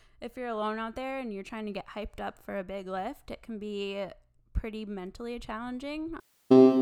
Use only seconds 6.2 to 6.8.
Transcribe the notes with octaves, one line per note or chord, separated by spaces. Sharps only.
C3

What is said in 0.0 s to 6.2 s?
if you're alone out there and you're trying to get hyped up for a big lift, it can be pretty mentally challenging.